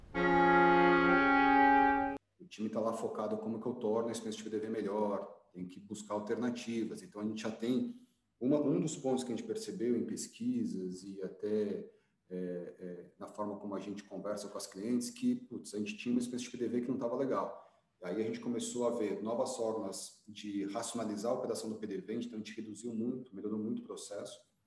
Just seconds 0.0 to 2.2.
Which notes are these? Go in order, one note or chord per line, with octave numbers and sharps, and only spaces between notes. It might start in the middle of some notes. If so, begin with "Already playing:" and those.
F3 C#4 G#4
G4